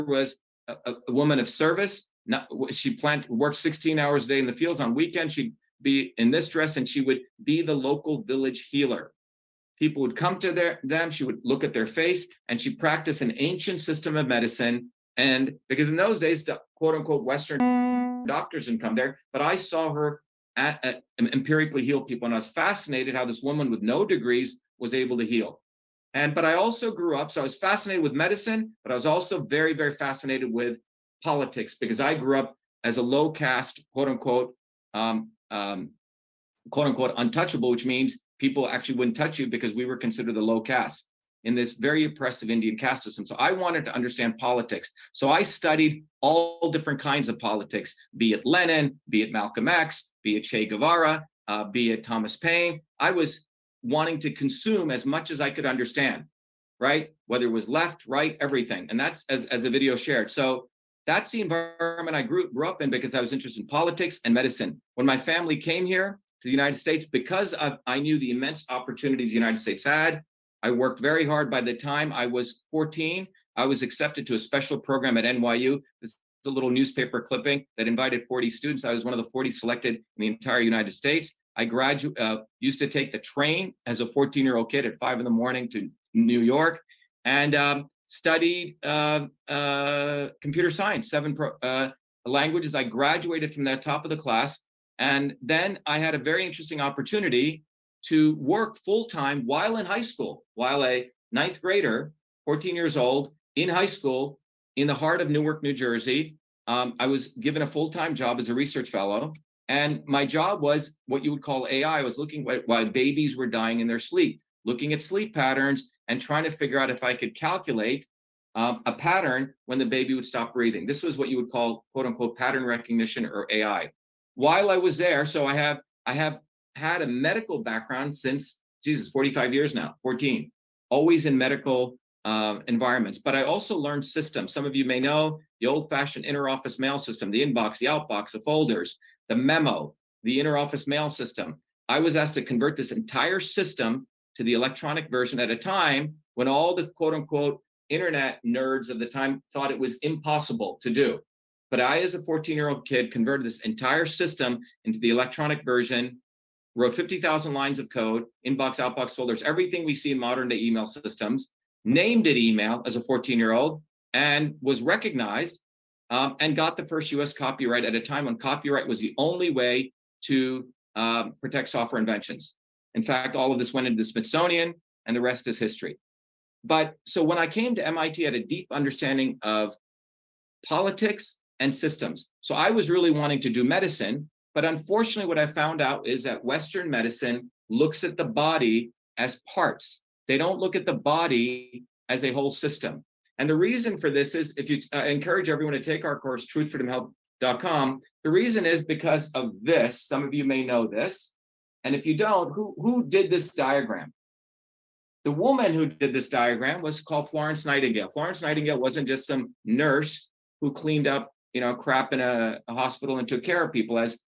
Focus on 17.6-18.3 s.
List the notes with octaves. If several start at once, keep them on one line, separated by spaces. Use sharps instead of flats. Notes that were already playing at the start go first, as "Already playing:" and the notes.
Already playing: B3